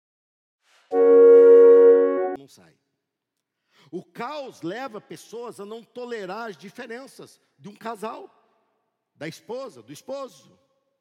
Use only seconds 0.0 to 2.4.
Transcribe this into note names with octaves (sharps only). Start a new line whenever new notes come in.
C#4 F#4 A#4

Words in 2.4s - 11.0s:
não sai. O caos leva pessoas a não tolerar as diferenças de um casal, da esposa, do esposo.